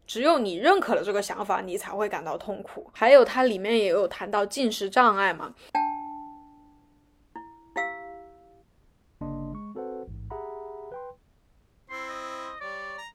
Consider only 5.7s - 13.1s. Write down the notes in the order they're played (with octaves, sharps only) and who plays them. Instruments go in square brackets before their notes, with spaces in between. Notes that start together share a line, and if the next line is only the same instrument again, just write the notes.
[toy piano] D4 G5 A5
E4
E4 G4 F5 E6
[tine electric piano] G1 C#3 A#3 D4 D#5 C6
G#3 C#6
C4 F#4 A4 B4 C5 F#5
A1 G#2
G4 G#4 E5 F#5 A#5 B5
B4 G5 C6
[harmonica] C4 E4 C5 [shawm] C6
[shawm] D#5
[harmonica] G3 C#5 [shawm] D5
[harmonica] A#5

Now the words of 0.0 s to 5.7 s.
只有你认可了这个想法，你才会感到痛苦。还有，它里面也有谈到进食障碍嘛，